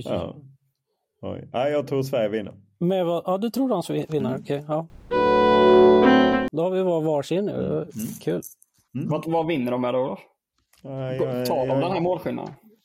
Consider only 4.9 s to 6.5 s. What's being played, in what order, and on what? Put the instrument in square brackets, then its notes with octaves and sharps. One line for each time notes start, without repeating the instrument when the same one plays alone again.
[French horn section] A2 F#3 A3 D4 F#4 [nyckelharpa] B4
[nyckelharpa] C4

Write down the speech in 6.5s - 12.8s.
Då har vi var varsin nu. Kul. Vad, vad vinner de med då? Ja, Tar de den här målskillnaden?